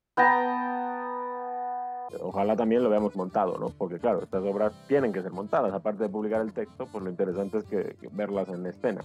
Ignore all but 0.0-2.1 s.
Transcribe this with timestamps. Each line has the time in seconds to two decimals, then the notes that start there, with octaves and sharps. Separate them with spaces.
0.17 B3 G5 A5 A#5